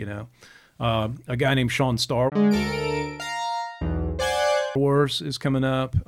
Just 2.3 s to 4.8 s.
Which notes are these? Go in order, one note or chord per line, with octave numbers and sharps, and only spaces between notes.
D3 G#3
D2 A4 A#4 D7
F5 A#5
B1 E2
C5 D5 F#5 G#5 F#6 G6